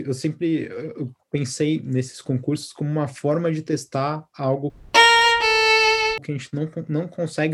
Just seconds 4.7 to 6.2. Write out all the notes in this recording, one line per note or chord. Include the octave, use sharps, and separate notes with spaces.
A#4
A4